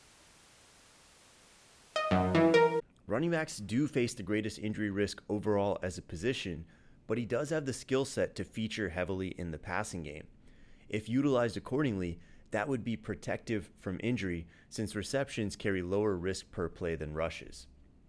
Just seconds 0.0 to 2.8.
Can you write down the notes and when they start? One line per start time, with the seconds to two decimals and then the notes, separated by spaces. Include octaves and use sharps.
1.96 D#5
2.11 F#2
2.35 E3
2.54 A#4